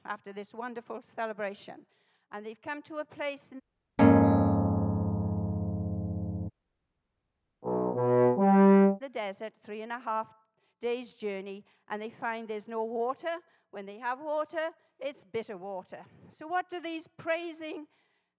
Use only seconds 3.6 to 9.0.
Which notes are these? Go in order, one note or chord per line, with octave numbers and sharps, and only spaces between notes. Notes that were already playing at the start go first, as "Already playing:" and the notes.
F2 G#2 A#3 C#4
B1
B2
G3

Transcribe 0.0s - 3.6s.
after this wonderful celebration, and they've come to a place in